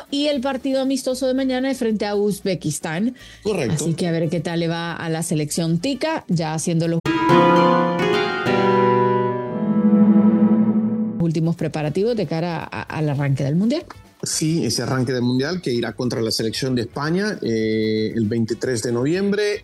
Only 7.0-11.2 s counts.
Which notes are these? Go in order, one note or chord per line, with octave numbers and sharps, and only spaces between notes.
D#4 E4 A#4
F3 B3 C#4 B4
D5 C6
F#4 G#4
D#5 F5 G5
B2 G3
A#2 E3 F#3 G#3 A3 B3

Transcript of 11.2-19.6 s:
últimos preparativos de cara al arranque del mundial. Sí, ese arranque del Mundial que irá contra la selección de España eh, el 23 de noviembre.